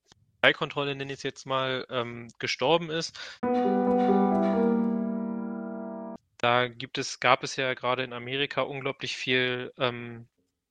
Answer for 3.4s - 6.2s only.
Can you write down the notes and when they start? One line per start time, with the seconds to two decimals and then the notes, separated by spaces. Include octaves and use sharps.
3.43 B3
3.64 G3
3.87 B3
4.08 G3
4.31 E4
4.53 A#3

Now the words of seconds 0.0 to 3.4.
Polizeikontrolle, nenne ich es jetzt mal, ähm, gestorben ist.